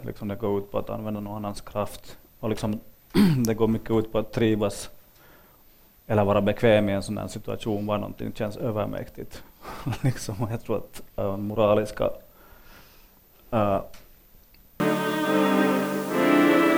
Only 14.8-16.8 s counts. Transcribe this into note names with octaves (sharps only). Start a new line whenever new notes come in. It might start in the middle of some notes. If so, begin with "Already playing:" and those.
Already playing: D3 F#3 A3 D#4
D3 G3 C4
D3 F3 G#3 C4 D4 E4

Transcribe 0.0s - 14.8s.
Liksom det går ut på att använda någon annans kraft. Och liksom det går mycket ut på att trivas eller vara bekväm i en sån här situation var någonting känns övermäktigt. liksom, jag tror att äh, moraliska äh,